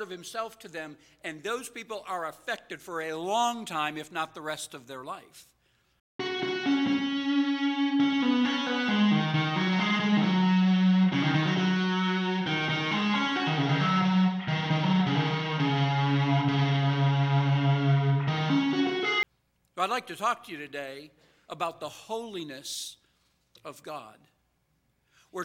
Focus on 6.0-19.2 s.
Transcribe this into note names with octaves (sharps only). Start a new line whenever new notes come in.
F#4
F#4
C#4
C#4
C#4
B3
C#4
B3
G#3
D#3
D#3
F#3
G#3
G#3
D#3
F#3
C#3
D#3
D#3
F#3
F#3
D#3
D#3
G#3
C#4
F#4
D#3
C#3
D#3
F#3
F#3
D#3
D#3
F#3
C#3
D#3
C#3
C#3
D#3
C#4
F#4
F#4
G#4